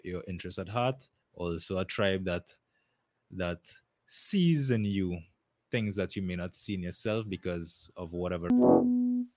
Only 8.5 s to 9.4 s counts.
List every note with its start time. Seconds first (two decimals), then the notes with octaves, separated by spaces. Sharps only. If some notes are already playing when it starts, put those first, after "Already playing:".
Already playing: B3
8.59 F#1 E2 B2